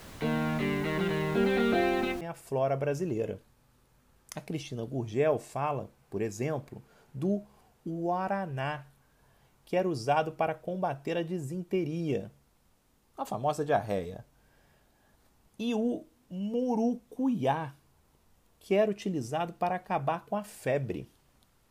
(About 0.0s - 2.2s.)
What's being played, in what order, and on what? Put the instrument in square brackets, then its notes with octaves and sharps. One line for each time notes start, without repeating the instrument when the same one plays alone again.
[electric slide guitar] D#3 [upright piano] A#3
[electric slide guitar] D3 [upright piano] G3
[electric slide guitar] D#3
[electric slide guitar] F3 [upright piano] G3
[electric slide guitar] D#3
[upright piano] G3 [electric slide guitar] A#3
[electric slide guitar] C4
A#3
[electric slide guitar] C4 [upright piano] F4
[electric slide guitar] C4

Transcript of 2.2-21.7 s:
e a flora brasileira. A Cristina Gurgel fala, por exemplo, do Guaraná, que era usado para combater a disenteria, a famosa diarreia, e o murucuiá, que era utilizado para acabar com a febre.